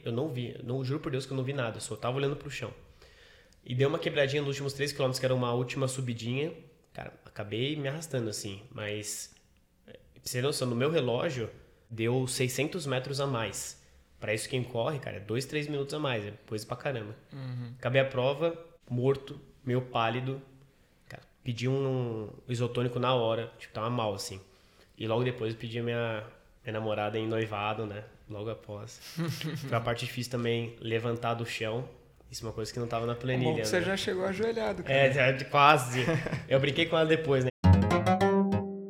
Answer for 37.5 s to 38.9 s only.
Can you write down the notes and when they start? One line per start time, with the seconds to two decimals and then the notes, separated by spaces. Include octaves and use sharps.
37.64 F#2
37.73 G2
37.82 G#2
37.91 A2 F3
38.06 F#3
38.21 G3
38.52 G#2